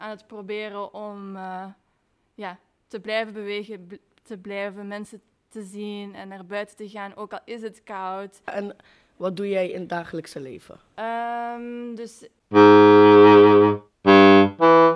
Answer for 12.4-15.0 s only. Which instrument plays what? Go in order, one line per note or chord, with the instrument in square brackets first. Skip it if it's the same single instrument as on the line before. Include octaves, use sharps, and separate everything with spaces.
[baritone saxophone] G#2
G2
E3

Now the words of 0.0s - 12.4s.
aan het proberen om eh, ja, te blijven bewegen, bl- te blijven mensen te zien en naar buiten te gaan, ook al is het koud. En wat doe jij in het dagelijkse leven? Ehm, dus